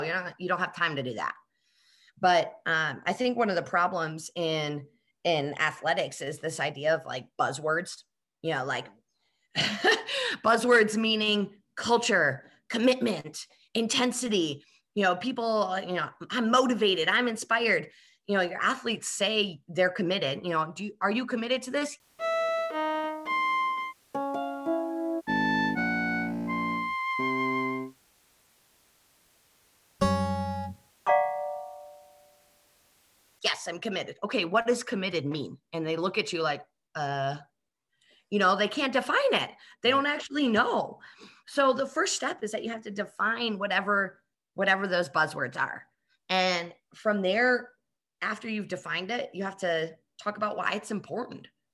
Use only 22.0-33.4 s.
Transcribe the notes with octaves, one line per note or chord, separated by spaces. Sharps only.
E5
D#4
C6
C#4
F5
E4
G#1 A5
A#1 F#5
C6
C3
F#2 G3 C#4
D5 F5 F#5 A#5 C#6 D6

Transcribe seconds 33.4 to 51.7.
Yes, I'm committed. Okay, what does committed mean? And they look at you like, uh, you know, they can't define it. They don't actually know. So the first step is that you have to define whatever whatever those buzzwords are. And from there, after you've defined it, you have to talk about why it's important.